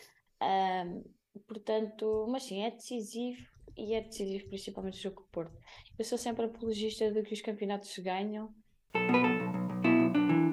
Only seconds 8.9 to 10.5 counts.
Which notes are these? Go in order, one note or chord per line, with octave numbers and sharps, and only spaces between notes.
B1 A4
B2
B4
B1 A4
B1
B1
B1
B2 E4
B1
B1 D4
E3